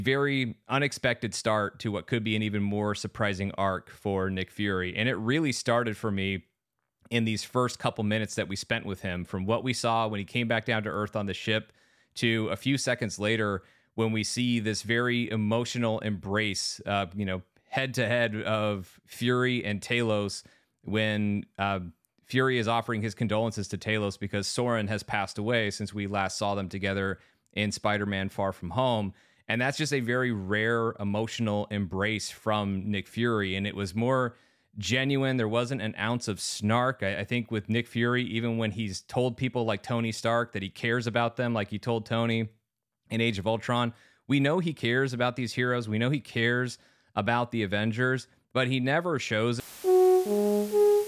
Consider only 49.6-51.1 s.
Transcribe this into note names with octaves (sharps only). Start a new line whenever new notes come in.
F#4
G#3
G#4